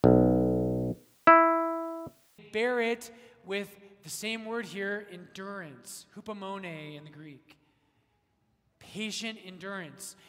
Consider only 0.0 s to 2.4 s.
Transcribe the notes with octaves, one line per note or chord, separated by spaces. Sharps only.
B1
E4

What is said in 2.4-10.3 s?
bear it with the same word here, endurance, hupomone in the Greek. Patient endurance.